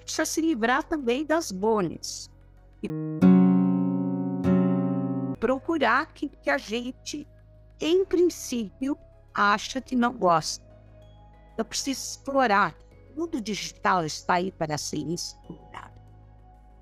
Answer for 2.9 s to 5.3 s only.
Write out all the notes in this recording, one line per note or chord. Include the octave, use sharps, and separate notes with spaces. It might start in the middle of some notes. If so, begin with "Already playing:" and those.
Already playing: D#3 D#4
C3 F#3 C#4
C3 F#3 C#4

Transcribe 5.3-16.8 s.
procurar aquilo que a gente, em princípio, acha que não gosta. Eu preciso explorar. O mundo digital está aí para ser explorado.